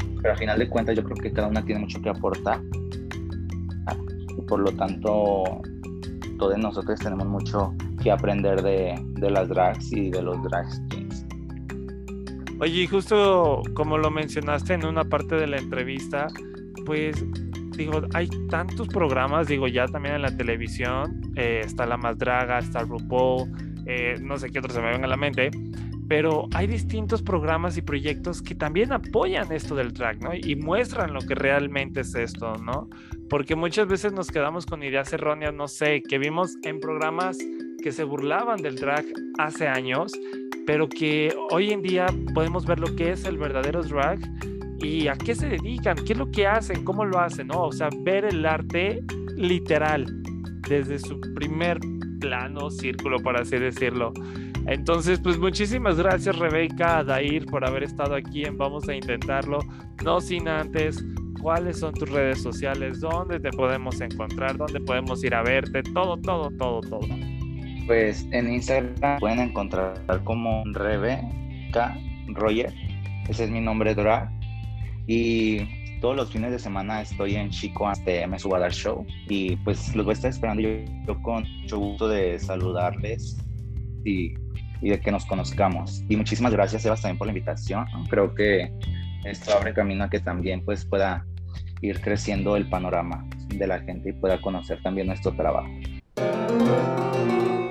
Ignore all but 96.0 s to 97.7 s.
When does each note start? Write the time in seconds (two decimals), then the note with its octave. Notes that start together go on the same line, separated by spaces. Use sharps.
96.17 C3 F3 G#3
96.33 A3
96.48 A#3
96.60 C4
96.65 C3 F3 B3
96.77 E4
96.97 F#4
97.01 G4
97.13 A#2 F3 G4
97.29 F#4
97.40 G4
97.45 F#4